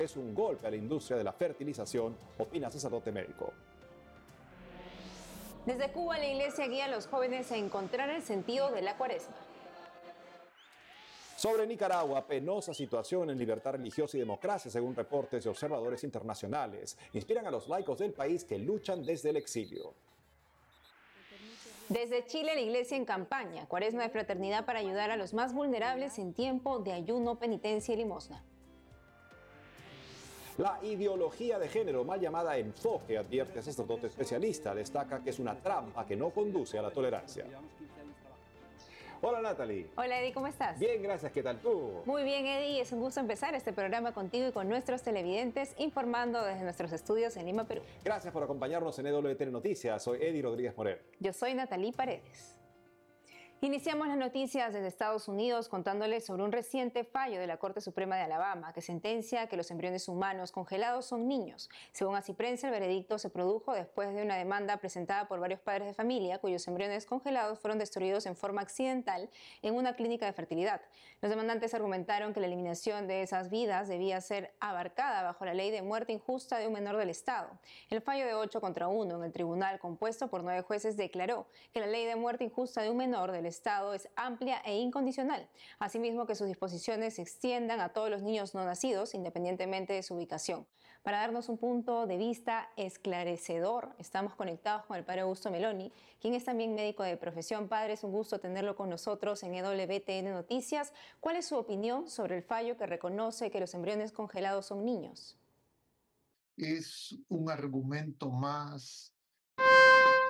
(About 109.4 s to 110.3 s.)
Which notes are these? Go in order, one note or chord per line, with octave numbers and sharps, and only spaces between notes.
C5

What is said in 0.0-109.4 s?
Es un golpe a la industria de la fertilización, opina sacerdote médico. Desde Cuba, la iglesia guía a los jóvenes a encontrar el sentido de la cuaresma. Sobre Nicaragua, penosa situación en libertad religiosa y democracia, según reportes de observadores internacionales, inspiran a los laicos del país que luchan desde el exilio. Desde Chile, la iglesia en campaña, cuaresma de fraternidad para ayudar a los más vulnerables en tiempo de ayuno, penitencia y limosna. La ideología de género, mal llamada enfoque, advierte sacerdote especialista, destaca que es una trampa que no conduce a la tolerancia. Hola Natalie. Hola Eddie, ¿cómo estás? Bien, gracias. ¿Qué tal tú? Muy bien Eddie, es un gusto empezar este programa contigo y con nuestros televidentes informando desde nuestros estudios en Lima, Perú. Gracias por acompañarnos en EWTN Noticias. Soy Eddie Rodríguez Morel. Yo soy Natalie Paredes. Iniciamos las noticias desde Estados Unidos contándoles sobre un reciente fallo de la Corte Suprema de Alabama que sentencia que los embriones humanos congelados son niños. Según así prensa, el veredicto se produjo después de una demanda presentada por varios padres de familia cuyos embriones congelados fueron destruidos en forma accidental en una clínica de fertilidad. Los demandantes argumentaron que la eliminación de esas vidas debía ser abarcada bajo la ley de muerte injusta de un menor del Estado. El fallo de 8 contra 1 en el tribunal compuesto por nueve jueces declaró que la ley de muerte injusta de un menor del Estado es amplia e incondicional. Asimismo, que sus disposiciones se extiendan a todos los niños no nacidos, independientemente de su ubicación. Para darnos un punto de vista esclarecedor, estamos conectados con el padre Augusto Meloni, quien es también médico de profesión. Padre, es un gusto tenerlo con nosotros en EWTN Noticias. ¿Cuál es su opinión sobre el fallo que reconoce que los embriones congelados son niños? Es un argumento más